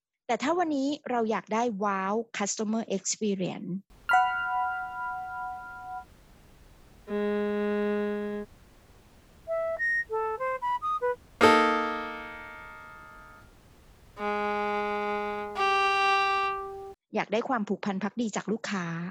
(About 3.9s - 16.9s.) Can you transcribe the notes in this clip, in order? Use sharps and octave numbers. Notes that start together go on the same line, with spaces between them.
F#5 B5 F6
G#3
E5
A#6
A4
C5
B5
D#6
B4
A#3 D#4 A4
G#3
G4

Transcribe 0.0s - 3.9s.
แต่ถ้าวันนี้เราอยากได้ว้าว customer experience